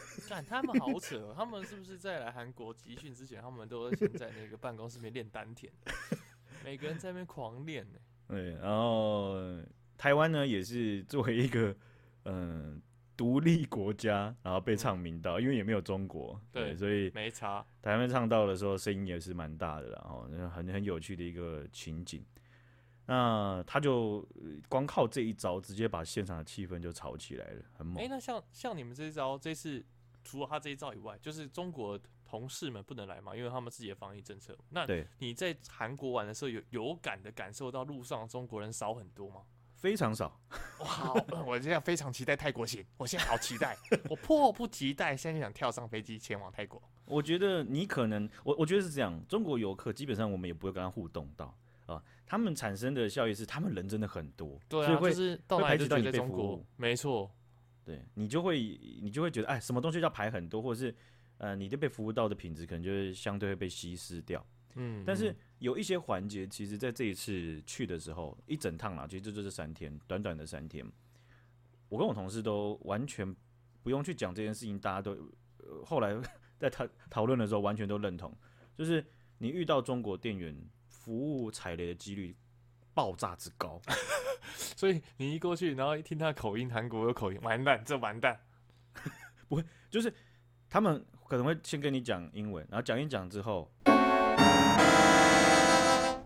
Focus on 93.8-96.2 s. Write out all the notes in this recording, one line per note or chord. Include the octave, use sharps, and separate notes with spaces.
A3 C4 C#4 F#4
F1 C#2 G2 C#3 A#5
D#3 B3 C4 E4